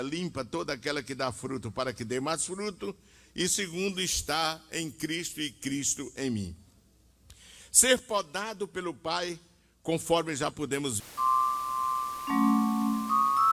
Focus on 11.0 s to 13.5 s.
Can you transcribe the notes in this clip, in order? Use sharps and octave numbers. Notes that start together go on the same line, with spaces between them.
C6 D6
F#3 A3 C#4
C#6 D#6
E6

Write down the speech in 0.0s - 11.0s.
limpa toda aquela que dá fruto, para que dê mais fruto. E segundo, está em Cristo e Cristo em mim. Ser podado pelo Pai, conforme já podemos